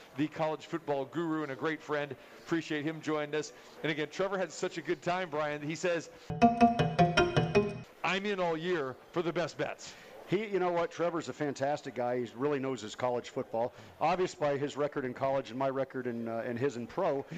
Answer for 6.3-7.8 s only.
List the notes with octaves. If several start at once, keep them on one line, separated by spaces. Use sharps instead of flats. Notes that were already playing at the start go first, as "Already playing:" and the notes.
Already playing: D3
A#3
A#3
D3
F3
D#4 F4 F5
D3
G#3